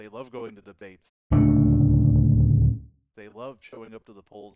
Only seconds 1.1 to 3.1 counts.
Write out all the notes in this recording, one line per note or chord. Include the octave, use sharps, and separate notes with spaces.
D1 C#2 A3 D4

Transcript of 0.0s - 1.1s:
They love going to debates.